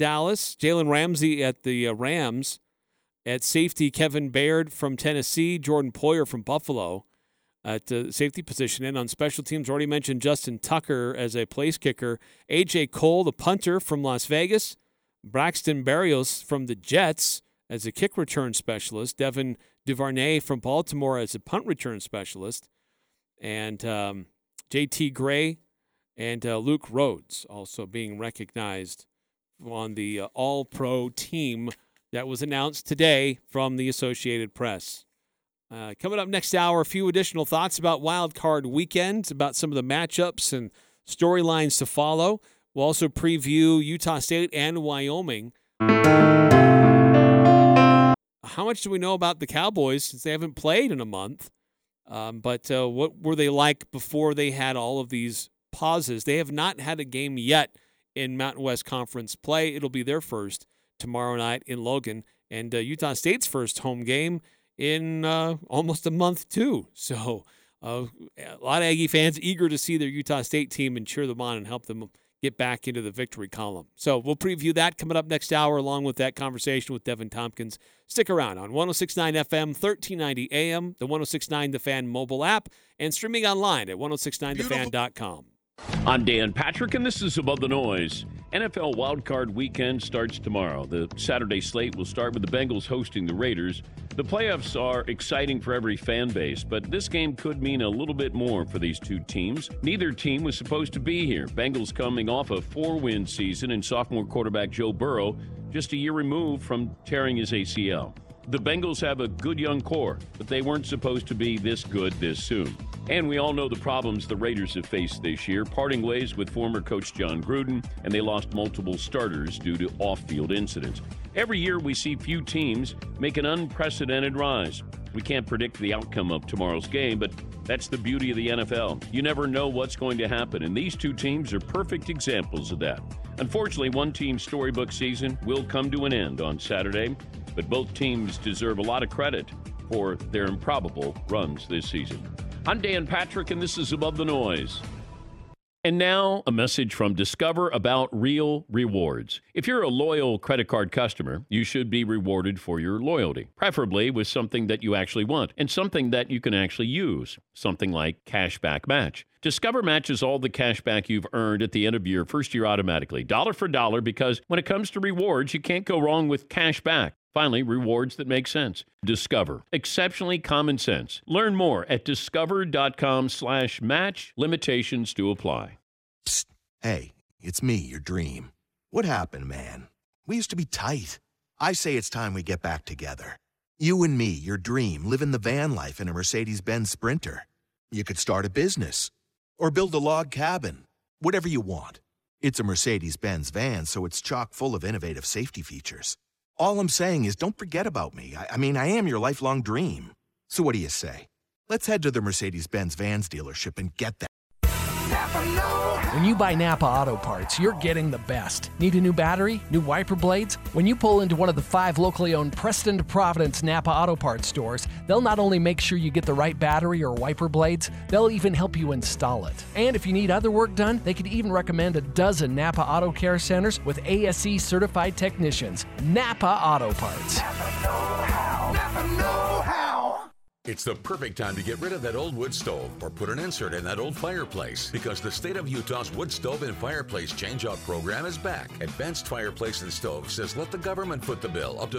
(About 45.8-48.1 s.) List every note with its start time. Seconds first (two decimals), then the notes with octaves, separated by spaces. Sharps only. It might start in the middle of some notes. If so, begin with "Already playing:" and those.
Already playing: A2
45.89 A3
46.04 D#3
46.20 A3
46.51 C3 F4
46.82 A2
47.14 D4
47.45 F4
47.76 C4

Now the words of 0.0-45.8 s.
Dallas, Jalen Ramsey at the uh, Rams. At safety, Kevin Byard from Tennessee, Jordan Poyer from Buffalo at the safety position. And on special teams, already mentioned Justin Tucker as a place kicker. A.J. Cole, the punter from Las Vegas. Braxton Berrios from the Jets as a kick return specialist, Devin Duvernay from Baltimore as a punt return specialist, and um, JT Gray and uh, Luke Rhodes also being recognized on the uh, All Pro team that was announced today from the Associated Press. Uh, coming up next hour, a few additional thoughts about Wild Card Weekend, about some of the matchups and storylines to follow. We'll also preview Utah State and Wyoming.